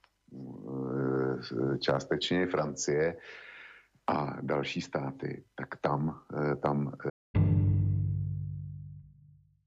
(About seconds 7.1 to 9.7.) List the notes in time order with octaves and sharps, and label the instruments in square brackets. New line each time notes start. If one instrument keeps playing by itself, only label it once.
[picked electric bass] A#1 G2 D3 E3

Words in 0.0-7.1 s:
eh, částečně Francie a další státy, tak tam, eh, tam